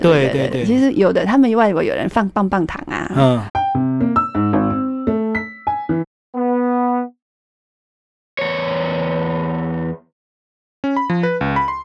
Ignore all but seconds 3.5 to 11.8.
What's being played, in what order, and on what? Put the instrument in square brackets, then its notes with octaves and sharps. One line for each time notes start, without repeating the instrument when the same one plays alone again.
[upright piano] G5
C3
A#3
E6
G#2
G#1
C4
A3
B6
G#5
E3
[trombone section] B3
[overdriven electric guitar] E2 C#5
[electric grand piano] C#4
B5
F3
B4
C#2
B5
C6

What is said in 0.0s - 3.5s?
对对对对其实有的他们外国有人放棒棒糖啊，嗯，